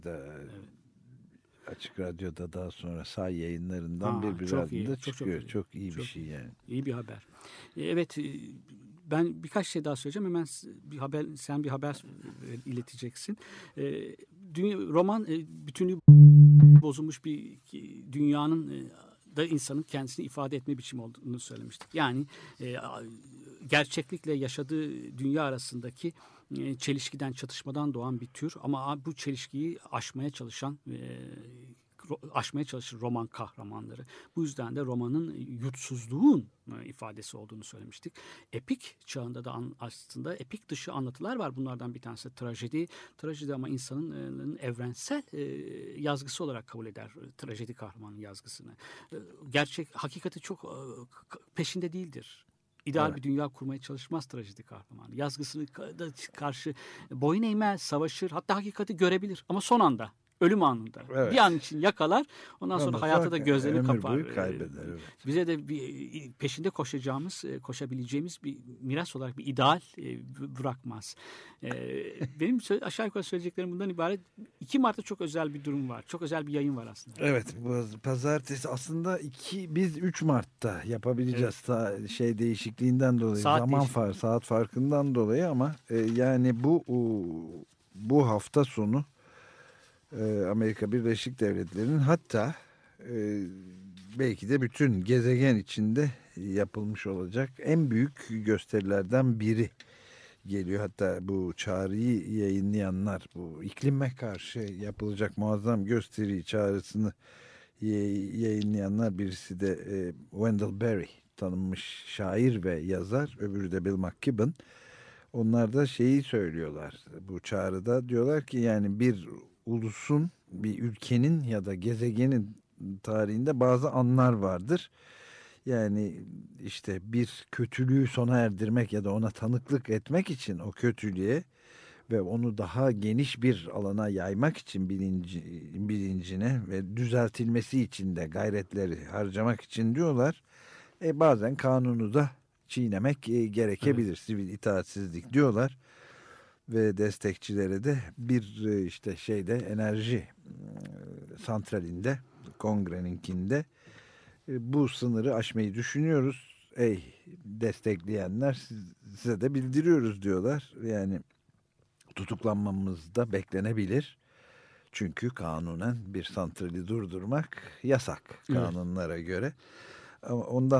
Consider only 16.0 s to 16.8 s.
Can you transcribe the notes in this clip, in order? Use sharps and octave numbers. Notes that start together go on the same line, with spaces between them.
D3
D3